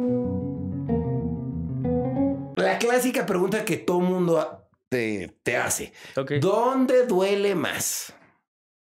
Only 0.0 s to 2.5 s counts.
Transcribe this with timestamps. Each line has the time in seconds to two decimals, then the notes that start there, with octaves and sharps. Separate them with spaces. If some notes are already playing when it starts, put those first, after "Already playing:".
Already playing: B3
0.08 B2
0.24 F#2
0.41 C#3
0.57 F#2
0.72 C#3
0.88 E2 A#3
1.04 C3
1.20 E2
1.37 C3
1.53 E2
1.69 C3
1.84 E2 B3
2.00 C3 C4
2.16 F#2 C#4
2.33 C#3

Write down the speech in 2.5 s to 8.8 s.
la clásica pregunta que todo mundo te, te hace. ¿Dónde duele más?